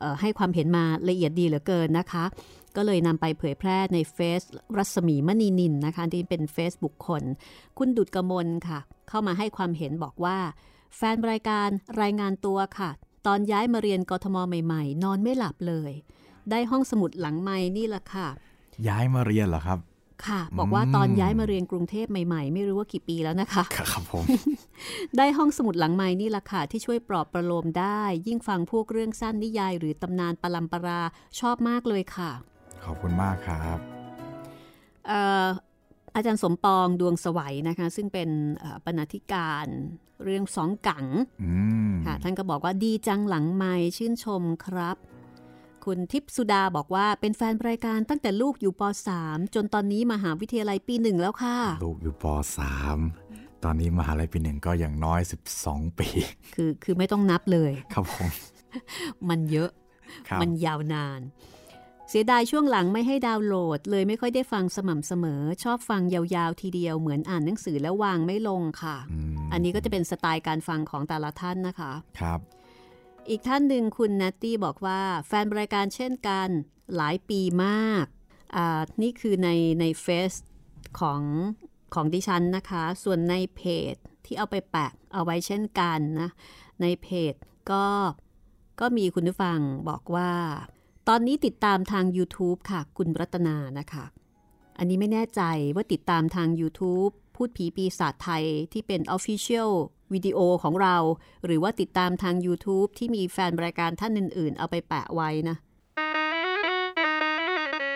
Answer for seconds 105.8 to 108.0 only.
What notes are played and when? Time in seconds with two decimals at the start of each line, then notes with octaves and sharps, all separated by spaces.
105.97 D#4
106.14 D#4
106.33 E4
106.44 F#4
106.56 G#4
106.63 E4
106.68 F#4
106.97 E4
107.04 D#4
107.21 D#4
107.38 E4
107.47 F#4
107.57 D#4
107.66 C#4
107.73 D#4
107.79 C#4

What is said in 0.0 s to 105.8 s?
ให้ความเห็นมาละเอียดดีเหลือเกินนะคะก็เลยนำไปเผยแพร่ในเฟซรัศมีมณีนินนะคะที่เป็นเฟซบุคคลคุณดุดกมลค่ะ เข้ามาให้ความเห็นบอกว่าแฟนรายการรายงานตัวค่ะตอนย้ายมาเรียนกทมใหม่ ๆ นอนไม่หลับเลยได้ห้องสมุดหลังไม้นี่แหละค่ะย้ายมาเรียนเหรอครับค่ะ บอกว่าตอนย้ายมาเรียนกรุงเทพใหม่ๆ ไม่รู้ว่ากี่ปีแล้วนะคะ ครับผมได้ห้องสมุดหลังไม้นี่แหละค่ะ ที่ช่วยปลอบประโลมได้ ยิ่งฟังพวกเรื่องสั้นนิยาย หรือตำนานปลัมปราชอบมากเลยค่ะขอบคุณมากครับเอ่ออาจารย์สมปองดวงสวัยนะคะ ซึ่งเป็นเอ่อบรรณาธิการเรื่องสองกังอืมค่ะท่านก็บอกว่าดีจังหลังไม่ชื่นชมครับคุณทิพย์สุดาบอกว่าเป็นแฟนรายการตั้งแต่ลูกอยู่ป .3 จนตอนนี้มหาวิทยาลัยปีหนึ่งแล้วค่ะ ลูกอยู่ป สามตอนนี้มหาลัยปีหนึ่งก็อย่างน้อย 12 ปี คือคือไม่ต้องนับเลย ครับผมมันเยอะครับมันยาวนานเสียดายช่วงหลังไม่ให้ดาวน์โหลด เลยไม่ค่อยได้ฟังสม่ำเสมอ ชอบฟังยาวๆทีเดียวเหมือนอ่านหนังสือแล้ววางไม่ลงค่ะอืมอันนี้ก็จะเป็นสไตล์การฟังของแต่ละท่านนะคะ ครับอีกท่านหนึ่งคุณนัตตี้บอกว่าแฟนรายการเช่นกันหลายปีมากอ่านี่คือในในเฟซของของดิฉันนะคะ ส่วนในเพจที่เอาไปแปะเอาไว้เช่นกันนะในเพจก็ก็มีคุณผู้ฟังบอกว่า ตอนนี้ติดตามทาง YouTube ค่ะ คุณรัตนานะคะ อันนี้ไม่แน่ใจ ว่าติดตามทาง YouTube พูดผีปีศาจไทยที่เป็น Official วิดีโอของเรา หรือว่าติดตามทาง YouTube ที่มีแฟนรายการท่านอื่น ๆ เอาไปแปะไว้นะ